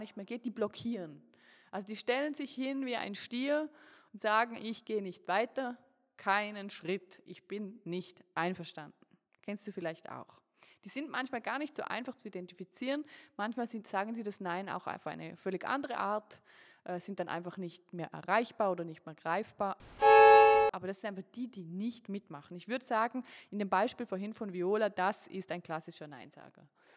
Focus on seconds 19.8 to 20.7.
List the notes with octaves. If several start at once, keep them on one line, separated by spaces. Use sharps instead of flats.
A4 C#5 G#5